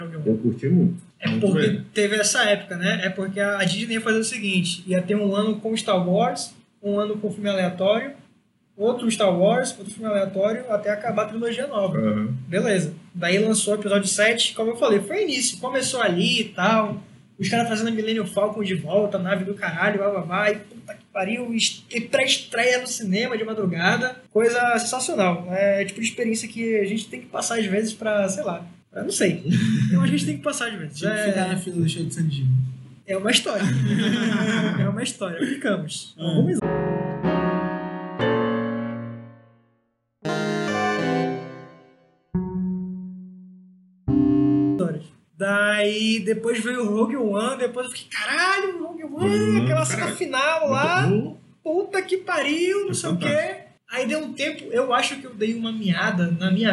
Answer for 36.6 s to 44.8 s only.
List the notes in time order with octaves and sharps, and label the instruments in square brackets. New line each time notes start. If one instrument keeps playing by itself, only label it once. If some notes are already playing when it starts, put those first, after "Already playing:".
[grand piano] C#2 C#3 E3 F#3
F3 F#3 C#4 D#4
A#2 C#4 A4 C5 A6 F#7
[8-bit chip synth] D#3 F4 [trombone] G#3
[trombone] G#2 [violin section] C5 F#5 [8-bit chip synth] D5
[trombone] C3 [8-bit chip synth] E3
[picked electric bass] F#3
[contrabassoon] G2 [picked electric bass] C3